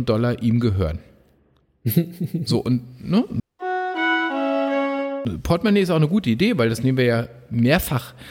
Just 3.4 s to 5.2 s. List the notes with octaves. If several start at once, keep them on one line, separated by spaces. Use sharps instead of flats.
F#4
E4 F#5
C#4 E5
C#5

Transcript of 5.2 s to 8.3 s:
Portemonnaie ist auch eine gute Idee, weil das nehmen wir ja mehrfach